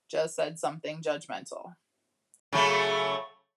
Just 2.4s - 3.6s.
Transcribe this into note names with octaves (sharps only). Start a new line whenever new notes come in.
C#3 F#3 A3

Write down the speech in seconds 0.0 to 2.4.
just said something judgmental.